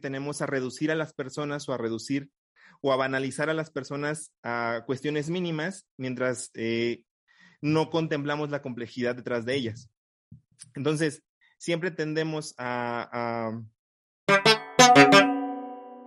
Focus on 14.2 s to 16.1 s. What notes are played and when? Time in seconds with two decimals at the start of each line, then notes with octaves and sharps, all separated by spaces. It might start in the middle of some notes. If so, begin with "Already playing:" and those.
14.29 G3
14.46 A3
14.79 B3
14.95 C#3
15.12 G3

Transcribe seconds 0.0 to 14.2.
tenemos a reducir a las personas o a reducir o a banalizar a las personas a cuestiones mínimas mientras eh, no contemplamos la complejidad detrás de ellas. Entonces, siempre tendemos a, a,